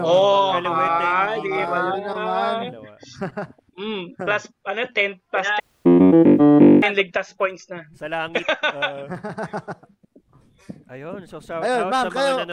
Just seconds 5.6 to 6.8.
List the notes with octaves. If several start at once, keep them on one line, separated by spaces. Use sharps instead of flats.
F2
F#2
E3
G1
D3
G1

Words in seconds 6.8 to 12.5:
10 ligtas points na. Sa langit. ah. ayun, so shout Ayun, out ma'am, sa mga kayo, nanonood.